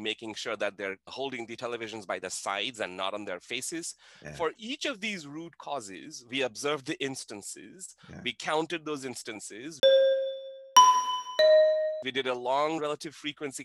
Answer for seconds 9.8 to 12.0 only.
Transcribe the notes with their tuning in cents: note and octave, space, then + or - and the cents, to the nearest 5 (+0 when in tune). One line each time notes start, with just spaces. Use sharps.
C5 +40
B5 +30
D#5 +0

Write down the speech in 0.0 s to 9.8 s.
making sure that they're holding the televisions by the sides and not on their faces. Yeah. For each of these root causes, we observed the instances. Yeah. We counted those instances.